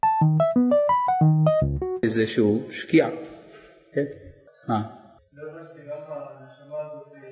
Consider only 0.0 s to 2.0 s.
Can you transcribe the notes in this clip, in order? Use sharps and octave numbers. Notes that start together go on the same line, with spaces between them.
A5
D#3
E5
B3
D5
B5
F#5
D#3
D#5
C#2
F#4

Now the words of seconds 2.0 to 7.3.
איזשהו שקיעה. כן? מה?